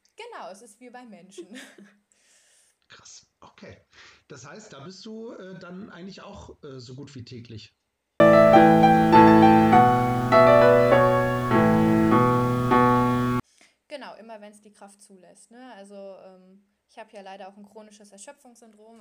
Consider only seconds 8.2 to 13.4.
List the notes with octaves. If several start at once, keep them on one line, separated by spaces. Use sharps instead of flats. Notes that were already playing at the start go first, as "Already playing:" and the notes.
Already playing: A2 E3 D5 E5
E5
A2 E3 G5
G5
A2 E3 A5
A5
G5
B2 F#5
B2 E5
D5
B4
B2 C#5
A2 E3
B2
B2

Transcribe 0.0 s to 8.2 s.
genau, es ist wie bei Menschen. Krass. Okay. Das heißt, da bist du äh, dann eigentlich auch äh, so gut wie täglich.